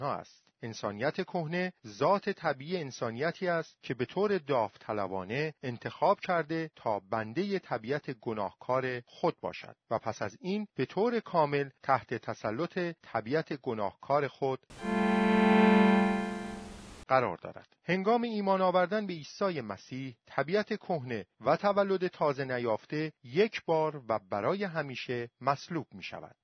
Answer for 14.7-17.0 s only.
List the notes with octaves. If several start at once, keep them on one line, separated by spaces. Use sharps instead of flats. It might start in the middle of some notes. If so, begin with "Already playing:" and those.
G3 A3 F4 G5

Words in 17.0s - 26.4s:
قرار دارد. هنگام ایمان آوردن به عیسی مسیح طبیعت کهنه و تولد تازه نیافته یک بار و برای همیشه مسلوب می شود.